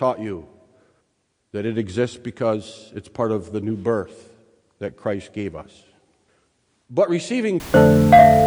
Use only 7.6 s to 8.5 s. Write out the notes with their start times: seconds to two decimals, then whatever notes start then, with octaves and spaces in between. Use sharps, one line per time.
7.74 F2 D3 A3 D4 A4 C5
8.12 F5
8.19 E5